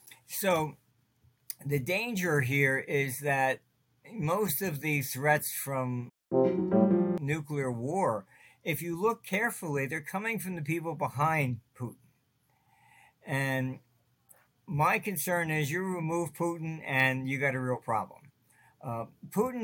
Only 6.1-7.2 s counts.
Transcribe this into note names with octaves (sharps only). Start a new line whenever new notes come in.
C3 F3
F#3
F#3
A2 G3
F3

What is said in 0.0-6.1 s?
so the danger here is that most of these threats from